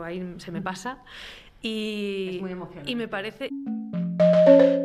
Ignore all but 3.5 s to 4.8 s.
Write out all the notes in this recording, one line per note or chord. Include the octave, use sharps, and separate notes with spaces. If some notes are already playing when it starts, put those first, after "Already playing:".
Already playing: C#4
A3
F3
F3 D#5
D#5
C#4 C#5
C5